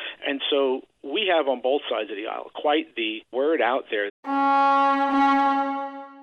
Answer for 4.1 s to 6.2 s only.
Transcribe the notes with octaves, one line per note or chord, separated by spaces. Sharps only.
C#4
C#4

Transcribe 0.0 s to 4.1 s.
And so we have on both sides of the aisle quite the word out there